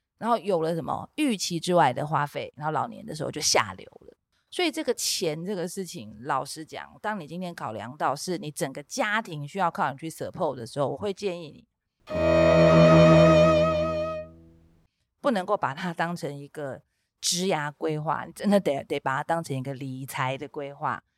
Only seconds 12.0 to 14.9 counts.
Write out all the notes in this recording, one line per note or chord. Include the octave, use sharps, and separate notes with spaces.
E2 E3 D#5